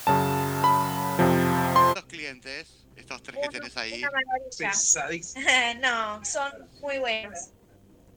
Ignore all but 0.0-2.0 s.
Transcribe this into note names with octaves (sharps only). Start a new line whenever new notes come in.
F#2 C#3 F#3 A5
B5
F2 C3 F3
C6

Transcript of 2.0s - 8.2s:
los clientes? Estos tres que tenés ahí. Una no, son muy buenos.